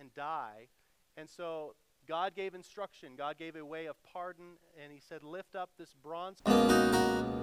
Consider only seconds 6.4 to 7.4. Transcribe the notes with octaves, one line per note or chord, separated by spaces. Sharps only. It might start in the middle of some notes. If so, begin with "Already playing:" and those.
C#2 B2 A#3
D#4 F#4
F#4 A#4